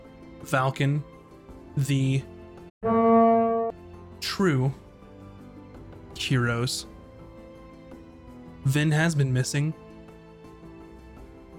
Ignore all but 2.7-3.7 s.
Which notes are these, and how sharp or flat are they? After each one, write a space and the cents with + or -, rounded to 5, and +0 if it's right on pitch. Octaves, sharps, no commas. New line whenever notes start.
A#3 -35